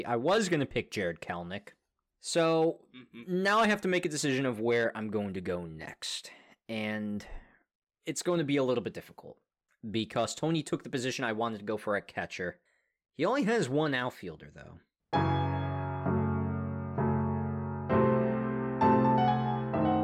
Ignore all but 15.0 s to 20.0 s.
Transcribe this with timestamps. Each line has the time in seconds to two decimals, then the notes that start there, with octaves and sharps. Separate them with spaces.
15.13 F#2 C#3 E3 G#5
16.06 F#2 C#3 F#3 A3
16.98 F#2 C#3 F#3 A3
17.90 C2 C3 F#3 A3 C4
18.81 C2 C3 F#3 A3 C4 A5
19.04 A5
19.18 F#5
19.28 G#5
19.73 F#2 D#3 A3 C4 E5
19.85 F#5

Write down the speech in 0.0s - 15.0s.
I was gonna pick Jarred Kelenic. So hmm now I have to make a decision of where I'm going to go next. And it's going to be a little bit difficult because Tony took the position I wanted to go for at catcher. He only has one outfielder, though.